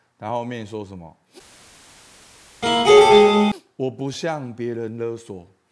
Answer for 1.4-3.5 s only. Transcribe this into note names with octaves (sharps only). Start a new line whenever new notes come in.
A#3 E4
F#4 G#4 A4 C#5
G4 A4
G#3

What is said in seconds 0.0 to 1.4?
然后面说什么？